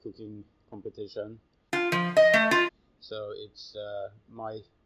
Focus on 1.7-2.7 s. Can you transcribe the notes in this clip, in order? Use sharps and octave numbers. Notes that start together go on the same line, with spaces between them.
F4
F3
D#5
A3
F4